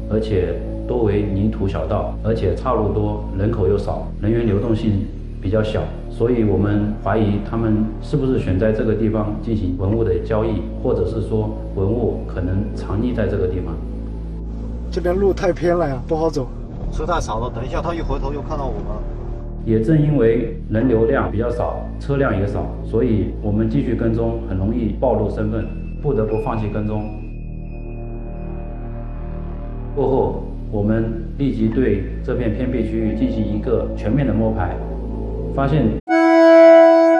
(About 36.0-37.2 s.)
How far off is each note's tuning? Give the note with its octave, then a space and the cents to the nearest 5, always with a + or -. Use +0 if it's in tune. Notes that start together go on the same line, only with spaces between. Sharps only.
E4 +0 F#5 +0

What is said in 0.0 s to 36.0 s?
而且多为泥土小道，而且岔路多，人口又少，人员流动性比较小，所以我们怀疑他们是不是选在这个地方进行文物的交易，或者是说文物可能藏匿在这个地方。这边路太偏了呀，不好走，车太少了，等一下他一回头又看到我们。也正因为人流量比较少，车辆也少，所以我们继续跟踪很容易暴露身份，不得不放弃跟踪。过后，我们立即对这片偏僻区域进行一个全面的摸排，发现